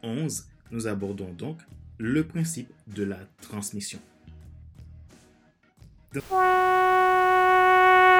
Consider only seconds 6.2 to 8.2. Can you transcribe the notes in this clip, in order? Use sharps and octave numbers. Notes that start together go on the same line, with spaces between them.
F#4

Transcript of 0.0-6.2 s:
11, nous abordons donc le principe de la transmission. Dans